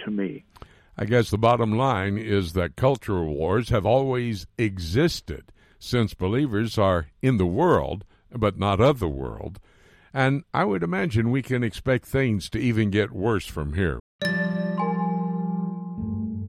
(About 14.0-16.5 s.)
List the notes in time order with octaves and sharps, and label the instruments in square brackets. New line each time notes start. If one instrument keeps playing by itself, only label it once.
[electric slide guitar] F3 G3 [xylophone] D5 A6
[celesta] A#4 G#5 C6
[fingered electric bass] G2 G3 A3